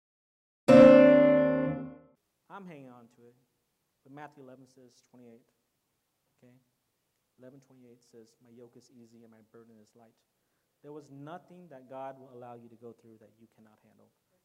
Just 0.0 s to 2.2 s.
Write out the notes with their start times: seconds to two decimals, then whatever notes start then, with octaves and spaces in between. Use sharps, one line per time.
0.68 D#2 C4 D4